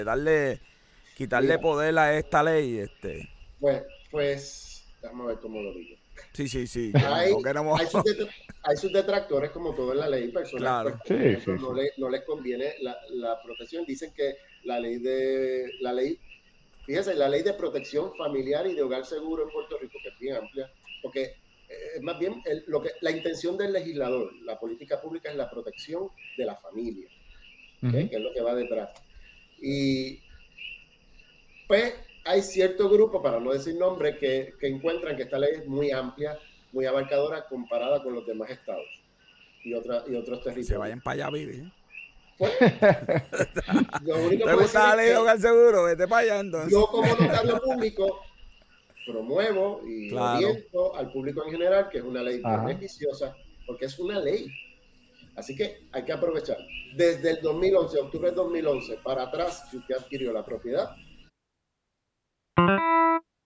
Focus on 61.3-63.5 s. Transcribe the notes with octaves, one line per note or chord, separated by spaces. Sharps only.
F3
G3
E4